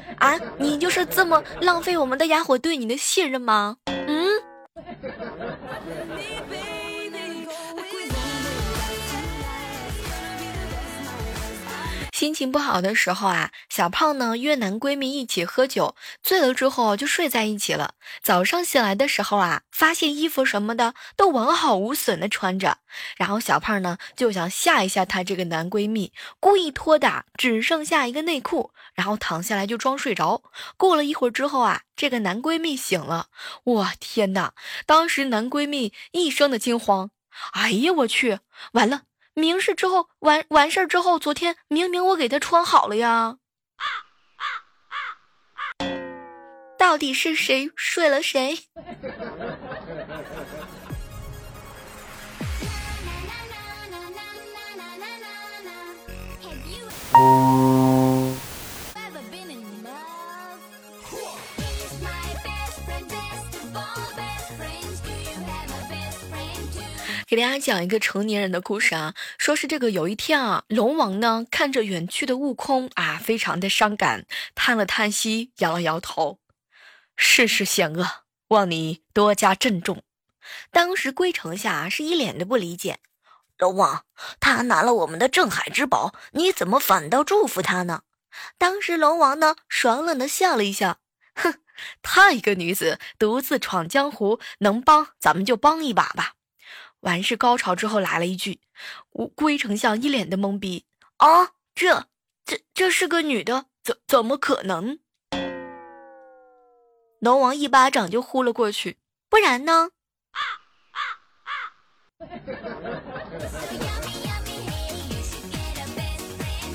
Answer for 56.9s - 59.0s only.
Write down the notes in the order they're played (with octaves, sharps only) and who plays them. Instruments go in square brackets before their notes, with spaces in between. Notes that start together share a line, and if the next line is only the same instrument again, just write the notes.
[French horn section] C3 [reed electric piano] A#5